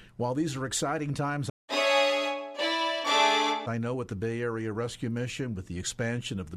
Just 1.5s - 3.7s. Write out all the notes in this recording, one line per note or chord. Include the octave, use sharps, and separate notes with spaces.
D4 G#4 C#5 E5 D#6
E4 D5
A3 D4 G#4 E5 D6